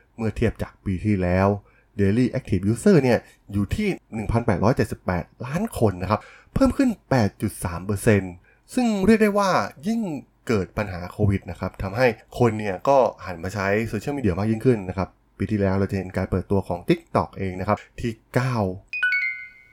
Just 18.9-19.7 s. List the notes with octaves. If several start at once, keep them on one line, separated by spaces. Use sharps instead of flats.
D#7
F#6
C#7
C7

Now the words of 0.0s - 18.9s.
เมื่อเทียบจากปีที่แล้ว Daily Active User เนี่ย อยู่ที่ 1,878 ล้านคนนะครับ เพิ่มขึ้น 8.3%ซึ่งเรียกได้ว่า ยิ่งเกิดปัญหาโควิดนะครับทำให้คนเนี่ยก็หันมาใช้โซเชียลมีเดียมากยิ่งขึ้นนะครับ ปีที่แล้วเราจะเห็นการเปิดตัวของ TikTok เองนะครับที่ก้าว